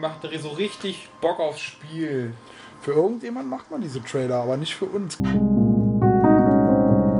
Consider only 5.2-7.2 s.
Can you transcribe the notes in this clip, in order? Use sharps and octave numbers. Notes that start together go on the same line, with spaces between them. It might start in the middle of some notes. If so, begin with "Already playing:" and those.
Already playing: C2
G#3
A#2
A#2
C2 F#4
G#3 D#4
D#4
G#3 C#4
G#3 C4
C2 C4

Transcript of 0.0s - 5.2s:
macht so richtig Bock aufs Spiel. Für irgendjemand macht man diese Trailer, aber nicht für uns,